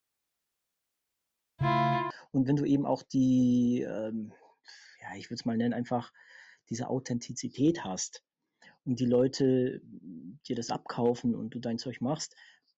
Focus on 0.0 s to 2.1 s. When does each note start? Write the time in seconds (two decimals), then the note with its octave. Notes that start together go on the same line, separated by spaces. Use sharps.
1.61 C#3 A3 E4 F4